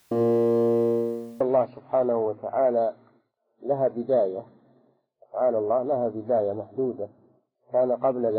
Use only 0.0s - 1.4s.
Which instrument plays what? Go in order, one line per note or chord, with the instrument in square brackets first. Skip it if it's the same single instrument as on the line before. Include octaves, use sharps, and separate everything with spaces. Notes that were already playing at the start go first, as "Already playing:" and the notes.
[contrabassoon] A#2